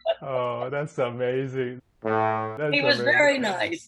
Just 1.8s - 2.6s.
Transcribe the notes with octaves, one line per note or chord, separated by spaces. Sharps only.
A2